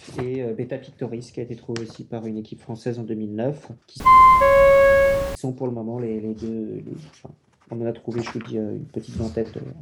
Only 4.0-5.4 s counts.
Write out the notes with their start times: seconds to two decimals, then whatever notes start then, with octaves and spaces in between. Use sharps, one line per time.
4.06 C6
4.41 C#5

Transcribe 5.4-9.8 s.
sont pour le moment les, deux. on en a trouvé, je vous dis, une petite en tête